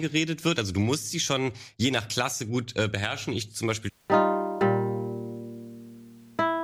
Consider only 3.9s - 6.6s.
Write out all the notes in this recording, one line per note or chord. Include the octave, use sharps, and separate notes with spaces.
G3 D#4 F4
A#2 G3
E4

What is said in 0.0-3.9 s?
geredet wird. Also du musst sie schon je nach Klasse gut äh, beherrschen. Ich zum Beispiel